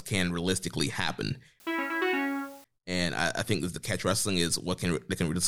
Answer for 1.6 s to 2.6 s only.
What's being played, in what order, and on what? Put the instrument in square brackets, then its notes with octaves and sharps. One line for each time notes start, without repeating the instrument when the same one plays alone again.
[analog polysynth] E4
C#4
E4
F#4
C#4